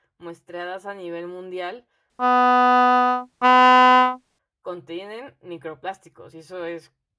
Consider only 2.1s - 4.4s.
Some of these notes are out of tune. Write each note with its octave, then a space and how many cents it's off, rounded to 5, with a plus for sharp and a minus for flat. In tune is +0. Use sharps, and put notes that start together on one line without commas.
B3 +15
B3 +40